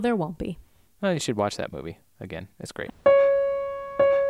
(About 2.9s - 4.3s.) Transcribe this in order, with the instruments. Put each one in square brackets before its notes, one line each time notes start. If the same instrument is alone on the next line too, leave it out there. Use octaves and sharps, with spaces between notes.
[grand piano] C#5
C#5